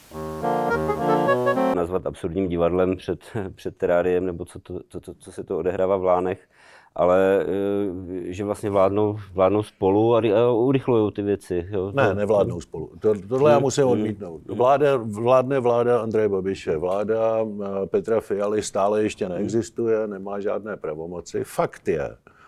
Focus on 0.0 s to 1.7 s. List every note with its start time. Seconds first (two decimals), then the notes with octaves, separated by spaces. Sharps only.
0.12 D#2
0.41 D3 F3 A#3
0.69 D#2 A#4
0.88 G#4
0.98 D3 F3 A#3
1.08 A4
1.26 B2 C#5
1.46 C#5
1.55 F#3 A3 C4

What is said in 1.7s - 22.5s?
nazvat absurdním divadlem před, před teráriem, nebo co, to, co, co se to odehrává v Lánech, ale eh, že vlastně vládnou, vládnou spolu a, a urychlují ty věci. Jo. Ne, nevládnou spolu. To, tohle já musím odmítnout. Vláda, vládne vláda Andreje Babiše. Vláda eh, Petra Fialy stále ještě neexistuje, nemá žádné pravomoci. Fakt je,